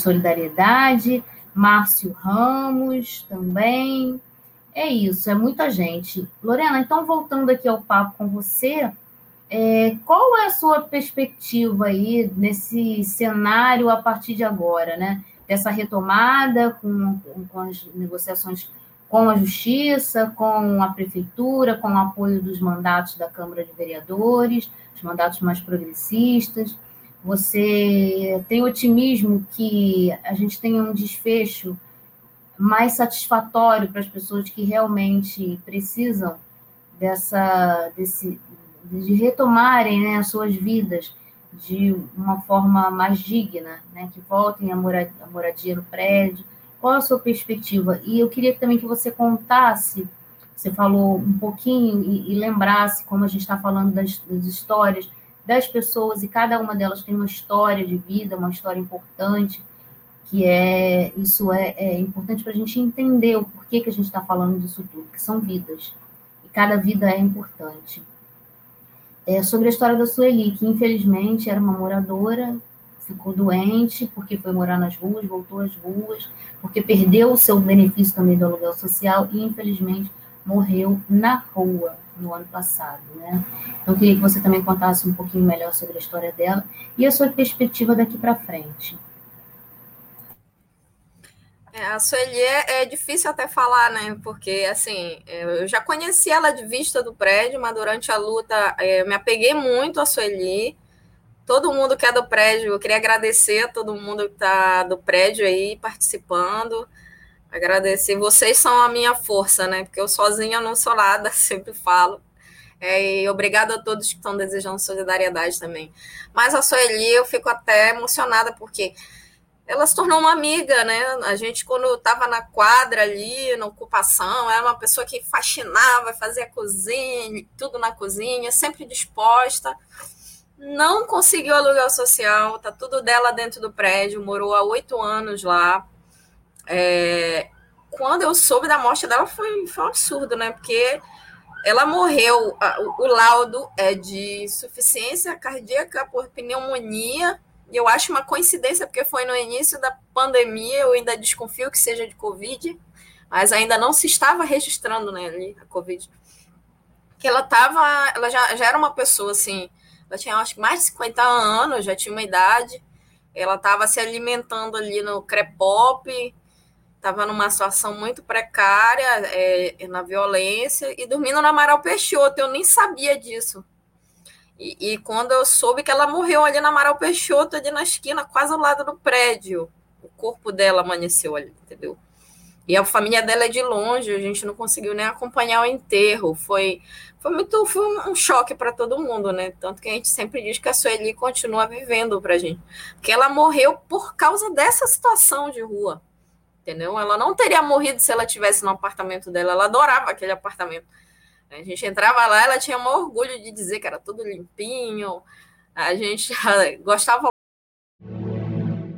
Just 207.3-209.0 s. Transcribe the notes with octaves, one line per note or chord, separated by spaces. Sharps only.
D#2 A2 E3 F#3 A3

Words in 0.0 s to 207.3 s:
solidariedade, Márcio Ramos também. É isso, é muita gente. Lorena, então voltando aqui ao papo com você, é, qual é a sua perspectiva aí nesse cenário a partir de agora, né? Dessa retomada com, com, as negociações com a Justiça, com a Prefeitura, com o apoio dos mandatos da Câmara de Vereadores, os mandatos mais progressistas. Você tem otimismo que a gente tenha um desfecho mais satisfatório para as pessoas que realmente precisam dessa, desse, de retomarem né, as suas vidas de uma forma mais digna, né, que voltem a moradia, moradia no prédio, qual a sua perspectiva? E eu queria também que você contasse, você falou um pouquinho e, e lembrasse, como a gente está falando das, das histórias das pessoas, e cada uma delas tem uma história de vida, uma história importante, que é isso é, é importante para a gente entender o porquê que a gente está falando disso tudo, que são vidas, e cada vida é importante. É sobre a história da Sueli, que infelizmente era uma moradora ficou doente porque foi morar nas ruas, voltou às ruas, porque perdeu o seu benefício também do aluguel social e, infelizmente, morreu na rua no ano passado, né? Então, eu queria que você também contasse um pouquinho melhor sobre a história dela e a sua perspectiva daqui para frente. É, a Sueli é, é, difícil até falar, né? Porque, assim, eu já conheci ela de vista do prédio, mas durante a luta é, me apeguei muito a Sueli todo mundo que é do prédio, eu queria agradecer a todo mundo que está do prédio aí participando. Agradecer, vocês são a minha força, né? Porque eu sozinha não sou nada, sempre falo. É, e obrigado a todos que estão desejando solidariedade também. Mas a Sueli, eu fico até emocionada, porque ela se tornou uma amiga, né? A gente, quando estava na quadra ali, na ocupação, era uma pessoa que faxinava, fazia cozinha, tudo na cozinha, sempre disposta não conseguiu aluguel social, tá tudo dela dentro do prédio, morou há oito anos lá. É, quando eu soube da morte dela foi, foi um absurdo, né? Porque ela morreu, o laudo é de insuficiência cardíaca por pneumonia, e eu acho uma coincidência, porque foi no início da pandemia, eu ainda desconfio que seja de Covid, mas ainda não se estava registrando né, ali a Covid. Que ela tava, ela já, já era uma pessoa assim, ela tinha acho mais de 50 anos, já tinha uma idade. Ela estava se alimentando ali no Crepop, estava numa situação muito precária, é, na violência, e dormindo na Amaral Peixoto. Eu nem sabia disso. E, e, quando eu soube que ela morreu ali na Amaral Peixoto, ali na esquina, quase ao lado do prédio, o corpo dela amanheceu ali, entendeu? E a família dela é de longe, a gente não conseguiu nem acompanhar o enterro. Foi, foi muito foi um choque para todo mundo, né? Tanto que a gente sempre diz que a Sueli continua vivendo para a gente. Porque ela morreu por causa dessa situação de rua. Entendeu? Ela não teria morrido se ela tivesse no apartamento dela. Ela adorava aquele apartamento. A gente entrava lá, ela tinha um orgulho de dizer que era tudo limpinho. A gente gostava